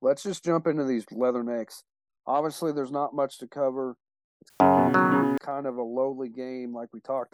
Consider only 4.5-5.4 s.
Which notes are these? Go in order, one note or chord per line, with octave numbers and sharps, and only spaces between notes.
F#2 C#3
B2
B2 D#3 F#3
C#3